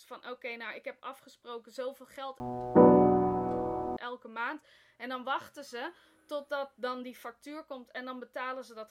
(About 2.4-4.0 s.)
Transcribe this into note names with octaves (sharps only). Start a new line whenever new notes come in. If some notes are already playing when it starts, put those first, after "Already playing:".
Already playing: B2
E2 B2 F#3 B3 D4